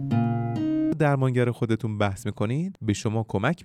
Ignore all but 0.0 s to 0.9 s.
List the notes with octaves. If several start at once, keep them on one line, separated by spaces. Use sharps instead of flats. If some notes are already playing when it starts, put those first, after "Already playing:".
Already playing: C#3
A#2
D#4